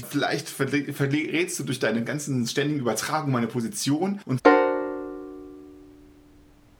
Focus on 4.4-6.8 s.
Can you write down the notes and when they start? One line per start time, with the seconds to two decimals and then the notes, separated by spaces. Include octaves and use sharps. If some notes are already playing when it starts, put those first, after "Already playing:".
4.45 D4 F#4 A#4 C5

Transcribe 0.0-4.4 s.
Vielleicht verrätst du durch deine ganzen ständigen Übertragungen meine Position und